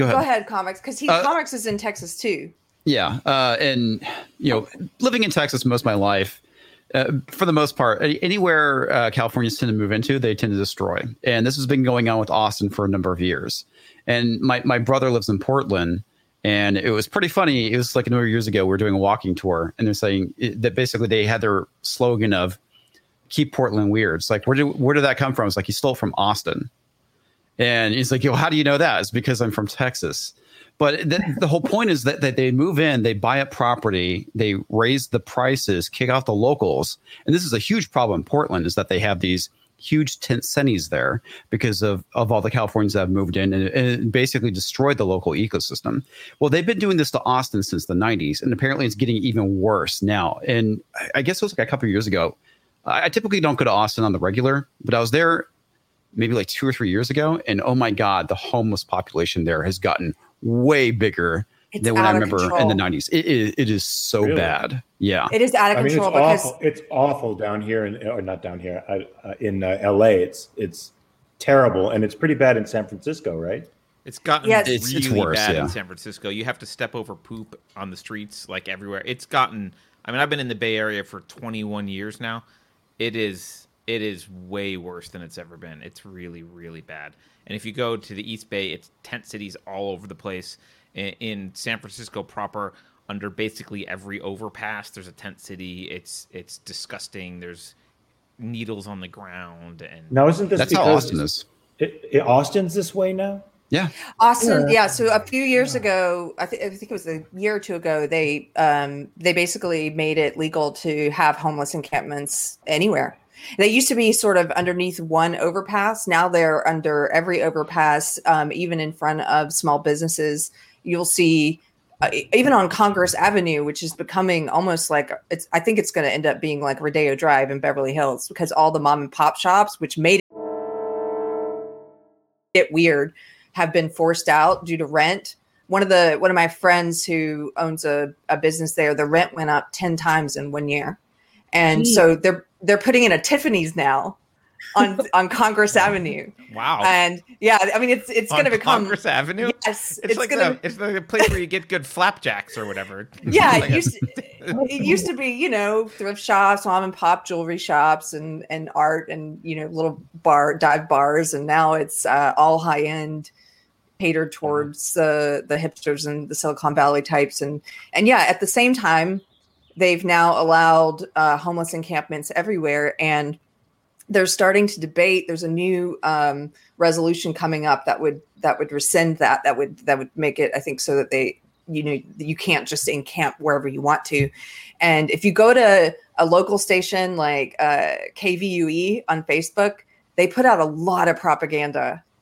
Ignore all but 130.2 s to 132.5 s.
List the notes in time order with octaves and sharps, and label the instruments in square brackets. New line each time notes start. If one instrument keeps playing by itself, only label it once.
[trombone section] D2 G#2 D#4 E4 A4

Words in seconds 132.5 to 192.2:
it weird, have been forced out due to rent one of the one of my friends who owns a, a business there the rent went up 10 times in one year and so they're they're putting in a tiffany's now on on congress avenue wow. and yeah i mean it's it's going to become Congress Avenue. yes It's, like gonna the, it's like a place where you get good flapjacks or whatever. yeah Like it used, to, it used to be you know thrift shops mom and pop jewelry shops and and art and you know little bar dive bars and now it's uh, all high end catered towards the the hipsters and the silicon valley types and and yeah at the same time they've now allowed uh, homeless encampments everywhere and they're starting to debate there's a new um, resolution coming up that would that would rescind that that would that would make it i think so that they you know you can't just encamp wherever you want to. And if you go to a local station like uh, kvue on facebook they put out a lot of propaganda.